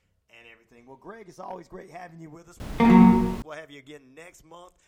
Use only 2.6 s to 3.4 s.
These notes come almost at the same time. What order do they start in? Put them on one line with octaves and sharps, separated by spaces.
A#3 A#2 F#3